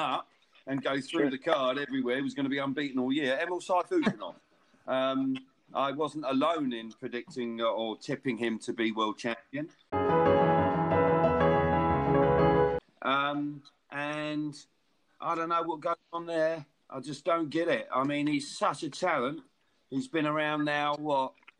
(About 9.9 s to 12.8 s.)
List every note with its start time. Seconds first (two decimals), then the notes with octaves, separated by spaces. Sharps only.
9.92 F#2 G#4
10.05 G#4
10.09 E3 B4
10.26 F#2 G#4 C#5
10.41 E3
10.58 F#2
10.74 E3
10.91 F#2 B4 E5
11.07 E3 B4 E5
11.24 E2 B4 E5
11.40 E3 G#4 C#5
11.56 E2
11.73 E3
11.90 C#2
12.06 C#3 E3
12.14 C#5
12.22 C#2 B4
12.38 C#3 E3 G#4 C#5
12.55 B4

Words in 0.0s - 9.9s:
up and go through sure. the card everywhere. He was going to be unbeaten all year. Emil Sayfutdinov. um, I wasn't alone in predicting or tipping him to be world champion.